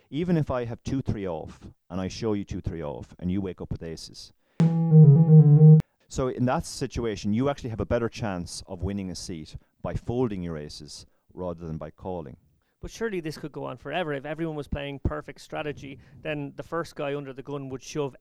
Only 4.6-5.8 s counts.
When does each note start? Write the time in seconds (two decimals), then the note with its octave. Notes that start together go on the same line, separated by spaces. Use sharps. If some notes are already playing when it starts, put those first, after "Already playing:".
Already playing: E3
4.91 D#3
5.04 C#3
5.16 E3
5.28 D#3
5.40 D3
5.56 D#3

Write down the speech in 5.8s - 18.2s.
So, in that situation, you actually have a better chance of winning a seat by folding your aces rather than by calling. But surely this could go on forever. If everyone was playing perfect strategy, then the first guy under the gun would shove